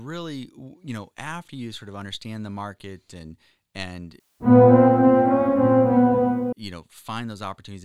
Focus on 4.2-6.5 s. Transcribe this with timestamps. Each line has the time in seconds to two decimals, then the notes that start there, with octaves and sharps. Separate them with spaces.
4.44 A#2 B3
4.73 C4
5.01 A#2 C4
5.30 C#4
5.58 A#2 C4
5.86 B3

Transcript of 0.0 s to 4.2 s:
really you know after you sort of understand the market and and